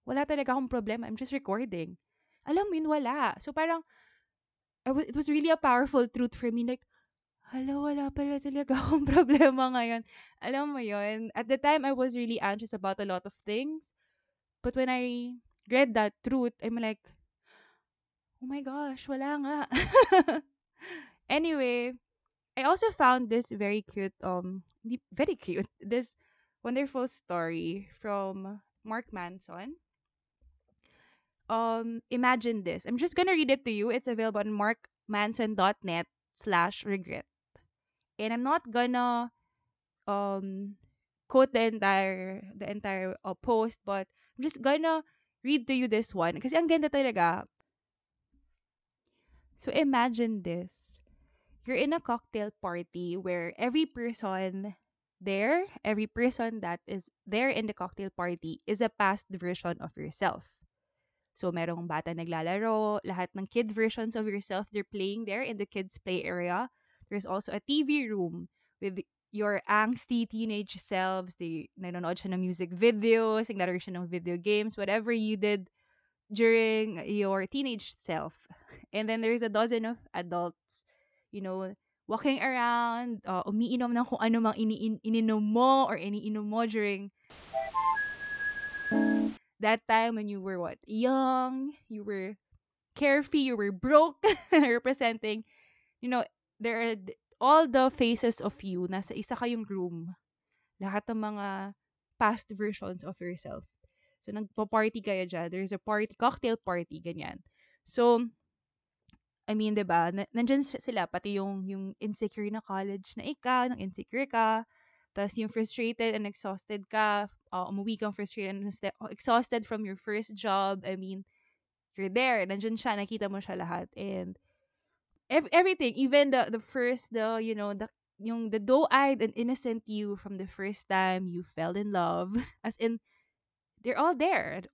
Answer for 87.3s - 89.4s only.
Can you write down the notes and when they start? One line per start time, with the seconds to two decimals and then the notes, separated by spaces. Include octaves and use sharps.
87.53 E5 G5
87.74 A5 C6
87.94 G#6
88.92 A3 C#4 D#4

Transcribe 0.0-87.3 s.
Wala talaga akong problema. I'm just recording. Alam mo yun, wala. So parang, w- it was really a powerful truth for me. Like, hala, wala pala talaga akong problema ngayon. Alam mo yun, at the time, I was really anxious about a lot of things. But when I read that truth, I'm like, Oh my gosh, wala nga. anyway, I also found this very cute, um, very cute, this wonderful story from Mark Manson. Um, imagine this. I'm just gonna read it to you. It's available on markmanson.net slash regret. And I'm not gonna um quote the entire the entire uh, post, but I'm just gonna read to you this one. Kasi ang ganda talaga. So imagine this. You're in a cocktail party where every person there, every person that is there in the cocktail party is a past version of yourself. So merong bata naglalaro, lahat ng kid versions of yourself, they're playing there in the kids play area. There's also a TV room with your angsty teenage selves. They nanonood siya ng music videos, naglaro siya ng video games, whatever you did during your teenage self. And then there's a dozen of adults, you know, walking around, uh, umiinom ng kung ano mang ini ininom mo or iniinom mo during